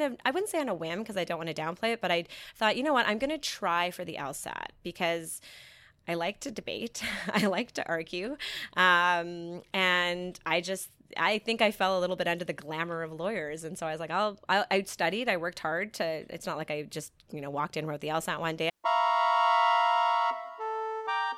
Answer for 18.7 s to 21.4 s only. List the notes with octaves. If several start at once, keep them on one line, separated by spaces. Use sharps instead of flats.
E5 F5 A#5 B5 C#6
A4
G5 A#5 D6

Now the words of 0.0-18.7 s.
of I wouldn't say on a whim because I don't want to downplay it, but I thought you know what I'm going to try for the LSAT because. I like to debate. I like to argue. Um, and I just I think I fell a little bit under the glamour of lawyers, and so I was like, I'll, i I studied, I worked hard to. It's not like I just you know walked in, wrote the LSAT one day.